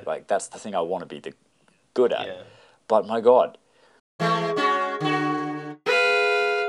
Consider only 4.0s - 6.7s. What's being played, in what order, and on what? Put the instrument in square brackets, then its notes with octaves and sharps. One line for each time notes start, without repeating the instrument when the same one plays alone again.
[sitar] E3 G#3 A3
G#3 C#4 F#4
D3 F#4
[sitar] G#4 [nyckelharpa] B4 F5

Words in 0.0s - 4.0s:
Like that's the thing I want to be the good at. Yeah. But my God,